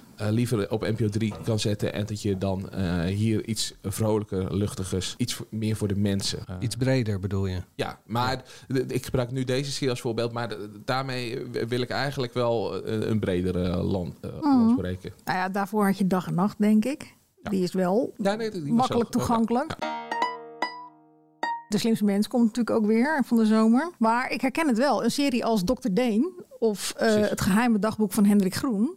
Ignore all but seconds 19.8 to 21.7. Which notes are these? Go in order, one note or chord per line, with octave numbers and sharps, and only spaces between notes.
D#3 A#3 D#4
A#5
B5
B5
A#5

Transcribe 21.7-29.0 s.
De slimste mens komt natuurlijk ook weer van de zomer. Maar ik herken het wel. Een serie als Dr. Deen of eh, Het geheime dagboek van Hendrik Groen.